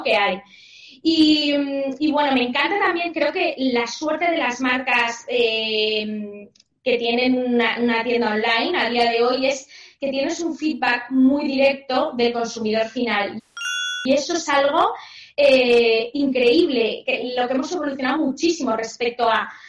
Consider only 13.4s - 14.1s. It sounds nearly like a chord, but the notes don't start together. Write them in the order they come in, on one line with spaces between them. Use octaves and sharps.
F6 F7 F#6